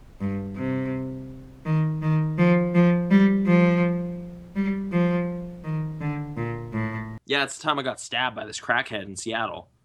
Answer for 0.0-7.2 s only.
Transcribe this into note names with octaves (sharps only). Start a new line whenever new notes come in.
G2
C3
D#3
D#3
F3
F3
G3
F3
G3
F3
D#3
D3
A#2
A2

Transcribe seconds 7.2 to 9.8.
Yeah, it's the time I got stabbed by this crackhead in Seattle.